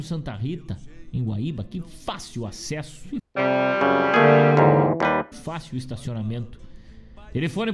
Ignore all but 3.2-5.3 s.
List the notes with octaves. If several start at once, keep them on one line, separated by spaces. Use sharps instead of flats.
F2 C3 G3
F#2 C#3
D3 A3 A#3 G#4
D#2 G#2 E3
D#2 G3 B4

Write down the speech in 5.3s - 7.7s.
fácil estacionamento. Telefone